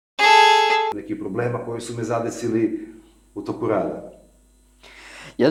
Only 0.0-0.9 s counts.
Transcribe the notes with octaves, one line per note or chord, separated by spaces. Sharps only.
G#4 A4